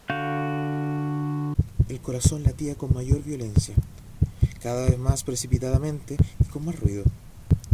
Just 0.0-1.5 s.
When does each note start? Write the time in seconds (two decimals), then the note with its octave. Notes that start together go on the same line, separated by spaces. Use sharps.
0.10 D3 F#4 F5 G6